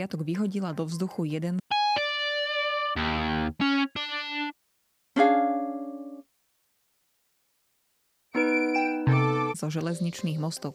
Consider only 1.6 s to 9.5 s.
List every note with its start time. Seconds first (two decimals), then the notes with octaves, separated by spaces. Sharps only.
1.72 G#5
1.97 D5
2.96 D#2
3.61 C#4
3.96 D4
5.16 C#4 D4 G#4 F5
8.35 B3 D#4 B4 D7
8.75 G5 E7
9.07 C3 A4 D6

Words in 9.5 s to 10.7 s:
zo železničných mostov